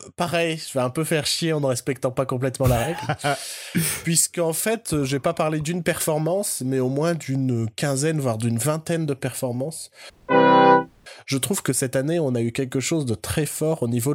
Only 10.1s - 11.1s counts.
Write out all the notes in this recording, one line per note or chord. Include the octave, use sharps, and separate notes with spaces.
C3 E3 G3 C4 G4 B4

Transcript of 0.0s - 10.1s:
pareil, je vais un peu faire chier en ne respectant pas complètement la règle. Puisqu'en fait, euh, j'ai pas parlé d'une performance, mais au moins d'une quinzaine, voire d'une vingtaine de performances.